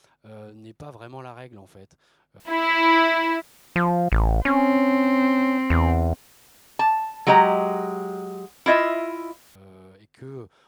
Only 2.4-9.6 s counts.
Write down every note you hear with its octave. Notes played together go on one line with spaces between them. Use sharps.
E4
F3
A1
C4 C#4
E2
A5
F#3 G#3 G4 D#5 A#5
E4 F4 D#5 E5